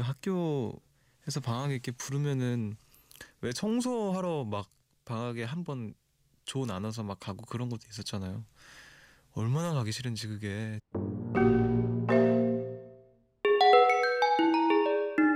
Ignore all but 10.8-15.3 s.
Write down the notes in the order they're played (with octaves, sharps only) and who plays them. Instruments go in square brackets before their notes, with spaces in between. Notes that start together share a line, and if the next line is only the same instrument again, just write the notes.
[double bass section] A#1 [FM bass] G2
[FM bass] A1 [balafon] A#3 F#4 G4
[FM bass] A#3 [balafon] G4 C5 E5
[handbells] G#4
F#5
B4
C#7
G6
G#5
E4
A#5
G#4
D5
D#4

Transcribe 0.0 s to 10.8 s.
학교에서 방학에 이렇게 부르면은 왜 청소하러 막 방학에 한번조 나눠서 막 가고 그런 것도 있었잖아요. 얼마나 가기 싫은지 그게